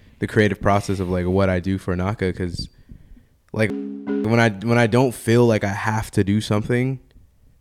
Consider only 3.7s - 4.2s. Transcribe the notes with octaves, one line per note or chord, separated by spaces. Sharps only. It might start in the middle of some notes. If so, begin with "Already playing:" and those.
Already playing: G#3 C#4 G#4
G#3 C#4 G#4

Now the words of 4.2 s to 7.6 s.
when I when I don't feel like I have to do something,